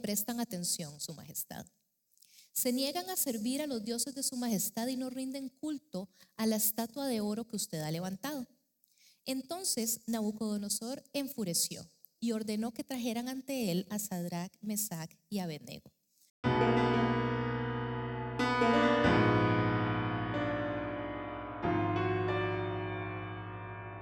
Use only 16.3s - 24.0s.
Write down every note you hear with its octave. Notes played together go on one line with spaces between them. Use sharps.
B1 B2 G#3 B3
A#3
B3
A#3
B3
A#3
D4
B3
A#1 G#2 F3 G#3 B3
D4
G#1 G#2 F3 F4
F#4
D5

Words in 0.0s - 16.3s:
prestan atención, Su Majestad. Se niegan a servir a los dioses de su majestad y no rinden culto a la estatua de oro que usted ha levantado. Entonces Nabucodonosor enfureció y ordenó que trajeran ante él a Sadrach, Mesach y Abednego.